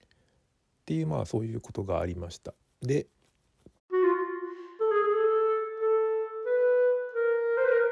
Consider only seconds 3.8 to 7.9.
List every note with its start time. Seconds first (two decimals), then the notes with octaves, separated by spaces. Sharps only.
3.92 F#4
4.03 F4
4.80 A4
4.91 G#4
5.03 G#4
5.14 A4
5.80 A4
6.46 B4
7.13 A#4
7.57 C5
7.65 B4
7.72 A#4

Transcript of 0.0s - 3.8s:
ていうまあそういうことがありました。で